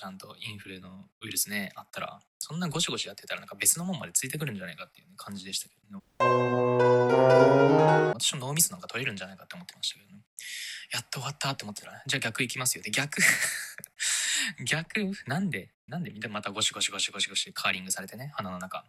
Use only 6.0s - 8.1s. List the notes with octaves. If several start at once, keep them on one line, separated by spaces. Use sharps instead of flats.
B2 C5
B2
B4
C3 A#4
B4
C#3 A#4
A#4
D#3 A4
G#4
F#4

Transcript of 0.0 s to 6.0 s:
ちゃんとインフルのウイルスね、あったら。そんなゴシゴシやってたらなんか別のもんまでついてくるんじゃないかっていう、ね、感じでしたけどね。